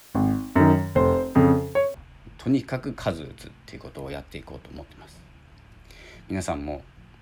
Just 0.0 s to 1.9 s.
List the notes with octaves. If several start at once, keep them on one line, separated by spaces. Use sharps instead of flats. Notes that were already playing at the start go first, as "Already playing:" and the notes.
G#1
F#2 D#3
F1 C5
F2 C#3
C#5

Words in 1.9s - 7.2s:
とにかく数打つっていうことをやっていこうと思ってます。皆さんも